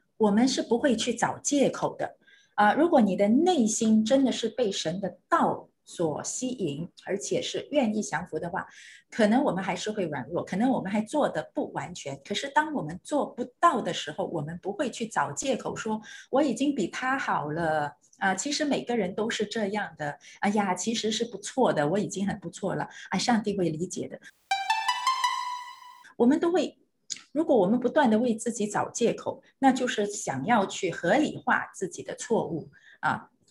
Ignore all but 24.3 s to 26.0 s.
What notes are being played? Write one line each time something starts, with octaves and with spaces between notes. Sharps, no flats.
G5
A5
B5
C6
B5